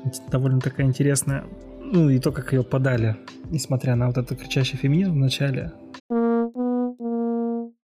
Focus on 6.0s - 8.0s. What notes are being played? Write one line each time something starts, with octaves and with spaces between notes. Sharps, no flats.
A#3
B3
A#3